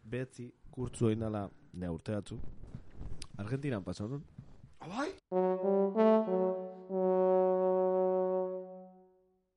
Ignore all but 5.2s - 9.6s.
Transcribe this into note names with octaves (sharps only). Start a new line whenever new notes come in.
F#3
G3
A3
F#3
F#3